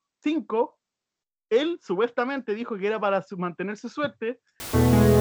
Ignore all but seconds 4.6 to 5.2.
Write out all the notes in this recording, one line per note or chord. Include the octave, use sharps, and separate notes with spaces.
E2 B2 A3
G#3